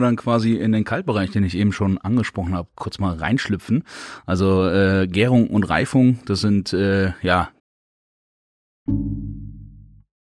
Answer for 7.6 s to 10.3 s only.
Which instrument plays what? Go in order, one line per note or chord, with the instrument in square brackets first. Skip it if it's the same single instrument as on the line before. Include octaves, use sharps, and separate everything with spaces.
[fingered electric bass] G1 G#2 C#4 D4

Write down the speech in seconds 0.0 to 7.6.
dann quasi in den Kaltbereich, den ich eben schon angesprochen habe, kurz mal reinschlüpfen. Also äh, Gärung und Reifung, das sind äh, ja